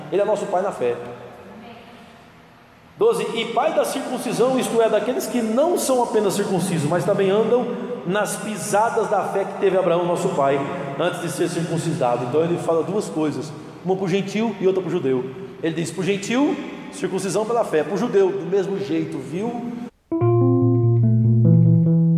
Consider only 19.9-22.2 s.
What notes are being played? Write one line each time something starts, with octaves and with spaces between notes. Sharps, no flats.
E4
A#2 F4
C4
A#2
A#2
A3
A#2
E3
E3
E3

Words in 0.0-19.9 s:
Ele é nosso Pai na fé. 12. E pai da circuncisão, isto é, daqueles que não são apenas circuncisos, mas também andam nas pisadas da fé que teve Abraão, nosso pai, antes de ser circuncidado. Então ele fala duas coisas: uma para o gentil e outra para o judeu. Ele diz para o gentil, circuncisão pela fé, para o judeu, do mesmo jeito, viu?